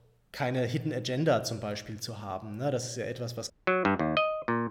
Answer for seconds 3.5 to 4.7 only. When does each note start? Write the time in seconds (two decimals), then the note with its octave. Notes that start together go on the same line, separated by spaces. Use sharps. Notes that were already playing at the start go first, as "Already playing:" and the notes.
3.67 F#3
3.85 G2
3.99 D#2
4.17 D#5
4.48 A#2